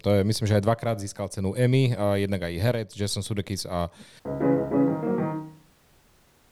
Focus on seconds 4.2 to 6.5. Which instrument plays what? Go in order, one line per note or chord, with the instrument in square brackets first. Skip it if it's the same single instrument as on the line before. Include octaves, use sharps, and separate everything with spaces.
[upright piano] C#2
C#3 E3 G#3 C#4
C#2
C#3 E3 G#3 C#4
D#3
F#3 A#3
D#3